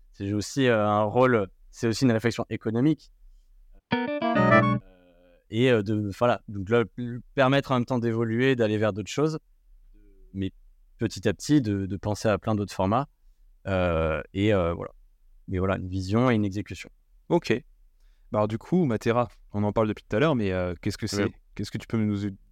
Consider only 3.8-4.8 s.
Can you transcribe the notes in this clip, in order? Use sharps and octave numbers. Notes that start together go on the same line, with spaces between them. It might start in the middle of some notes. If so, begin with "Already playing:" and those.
B3 A#4
D4
A#3 E4
B1 F#3 G#3 D4 D#5
A2 D5 E5
C#6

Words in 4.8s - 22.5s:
Et de, voilà, donc là, permettre en même temps d'évoluer, d'aller vers d'autres choses, mais petit à petit de, de penser à plein d'autres formats. Et voilà. Mais voilà, une vision et une exécution. Ok. Bah alors du coup, Matera, on en parle depuis tout à l'heure, mais euh, qu'est-ce que c'est. Qu'est-ce que tu peux nous,